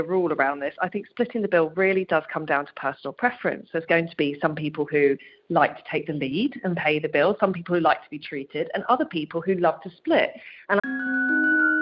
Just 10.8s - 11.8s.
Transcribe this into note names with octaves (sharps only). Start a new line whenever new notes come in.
C4 G#6
F#6
C4
F#6
D#4 F#6
F#6
D#4
F6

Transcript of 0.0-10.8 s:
rule around this, I think splitting the bill really does come down to personal preference. There's going to be some people who like to take the lead and pay the bill, some people who like to be treated, and other people who love to split. And